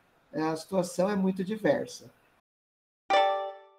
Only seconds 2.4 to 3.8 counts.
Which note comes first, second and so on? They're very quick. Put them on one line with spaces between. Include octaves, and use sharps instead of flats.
G4 D5 A4